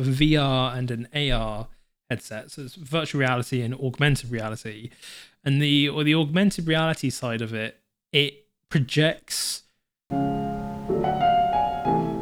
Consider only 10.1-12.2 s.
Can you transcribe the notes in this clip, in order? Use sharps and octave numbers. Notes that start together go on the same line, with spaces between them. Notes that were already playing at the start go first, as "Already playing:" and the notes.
Already playing: C#3 F3 G#3 F5
D3 F#3 A3
F#5
F5
G#5
C3 E3 A3 G#5